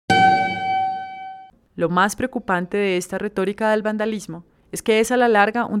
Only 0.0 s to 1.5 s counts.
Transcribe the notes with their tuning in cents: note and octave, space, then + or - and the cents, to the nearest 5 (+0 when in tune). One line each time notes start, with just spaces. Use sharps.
G5 -45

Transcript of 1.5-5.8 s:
Lo más preocupante de esta retórica del vandalismo es que es a la larga un